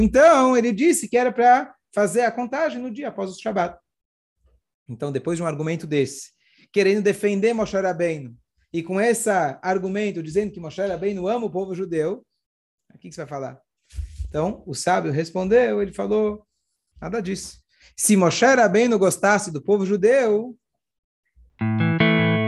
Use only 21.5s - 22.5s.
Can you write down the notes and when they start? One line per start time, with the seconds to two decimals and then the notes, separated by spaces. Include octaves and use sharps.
21.61 A2
21.80 E3
22.00 E3 A3
22.18 A2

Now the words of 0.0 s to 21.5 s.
Então ele disse que era para fazer a contagem no dia após o Shabat. Então, depois de um argumento desse, querendo defender Moshe Rabbeinu, e com esse argumento dizendo que Moshe Rabbeinu ama o povo judeu, o que, você vai falar? Então, o sábio respondeu, ele falou, nada disso. Se Moshe Rabbeinu gostasse do povo judeu,